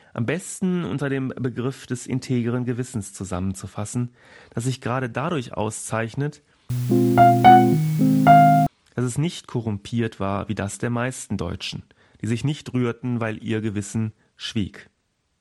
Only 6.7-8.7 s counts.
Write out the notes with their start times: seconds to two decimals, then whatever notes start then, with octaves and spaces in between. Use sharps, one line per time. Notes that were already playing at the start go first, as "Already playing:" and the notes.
Already playing: B2
6.89 G#3 C4 F4
7.17 B2 F5
7.44 G#3 C4 F4 F#5
7.72 D#3
7.99 G#3 C4
8.27 D#3 F5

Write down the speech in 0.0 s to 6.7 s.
am besten unter dem Begriff des integeren Gewissens zusammenzufassen, das sich gerade dadurch auszeichnet,